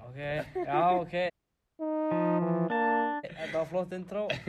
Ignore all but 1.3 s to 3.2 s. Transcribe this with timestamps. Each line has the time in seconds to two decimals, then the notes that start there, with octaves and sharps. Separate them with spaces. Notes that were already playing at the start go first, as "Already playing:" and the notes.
1.80 D#4
2.11 F3
2.42 E3
2.70 A#3 D4 A5